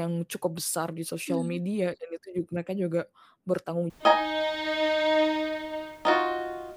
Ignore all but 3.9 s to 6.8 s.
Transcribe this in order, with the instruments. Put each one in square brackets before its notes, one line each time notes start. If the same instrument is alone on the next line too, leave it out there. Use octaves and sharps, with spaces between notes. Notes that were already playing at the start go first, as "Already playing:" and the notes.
[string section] D#4 [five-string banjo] D#5 G#5 A#5
[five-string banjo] D#4 F4 F#4